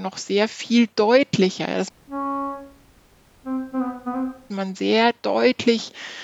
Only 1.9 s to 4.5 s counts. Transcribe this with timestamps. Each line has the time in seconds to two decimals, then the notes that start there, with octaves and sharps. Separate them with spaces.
2.10 C#4
3.46 C4
3.74 C4
3.80 B3
4.06 B3
4.14 C4